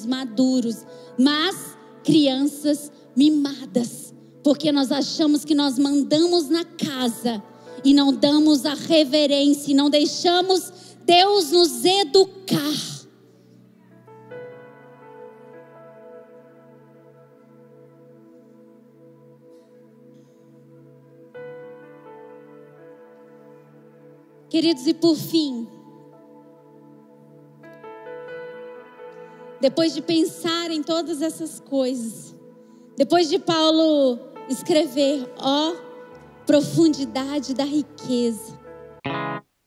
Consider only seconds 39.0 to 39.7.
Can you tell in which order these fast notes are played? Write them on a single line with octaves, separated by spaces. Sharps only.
C#3 E3 G#3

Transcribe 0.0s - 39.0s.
maduros, mas crianças mimadas, porque nós achamos que nós mandamos na casa e não damos a reverência, e não deixamos Deus nos educar. Queridos, e por fim, depois de pensar em todas essas coisas, Depois de Paulo escrever, ó, profundidade da riqueza,